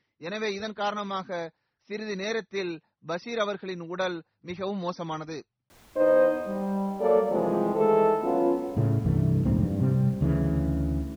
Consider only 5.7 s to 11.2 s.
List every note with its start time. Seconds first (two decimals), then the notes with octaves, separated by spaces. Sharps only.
5.97 E2 B3 D#4 C5 D#5
6.47 G3
7.00 F#3 A#3 A4 D5
7.31 C3 E3 F3 G3 G#3
7.75 D#3 E3 G#3 A3 A4
8.23 F#3 B3 C#4 F4
8.77 A2 C#3 A3
9.05 C2 G2 E3 A3
9.45 F1 A#1 G#2 C4
9.63 G2
9.81 C3 G3 C4
10.21 D2 C#3 E3